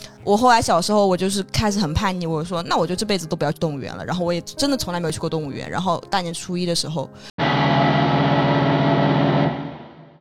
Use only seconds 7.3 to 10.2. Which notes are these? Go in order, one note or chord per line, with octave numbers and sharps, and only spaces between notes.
D#2 C#3